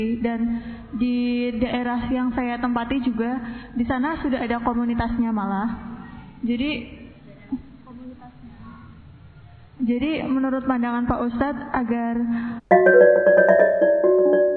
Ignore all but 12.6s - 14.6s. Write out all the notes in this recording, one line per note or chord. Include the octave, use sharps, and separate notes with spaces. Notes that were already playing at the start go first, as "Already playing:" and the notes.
F#4 D#5 F5
C#5 D#5
B4
D5
C#5
D5
G4 C#5 D#5
D5 E5
G#4 C#5 D#5
E4 D5
F#4 D5
D5
D4
D5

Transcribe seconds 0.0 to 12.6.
dan di daerah yang saya tempati juga di sana sudah ada komunitasnya malah. Jadi Jadi menurut pandangan Pak Ustadz agar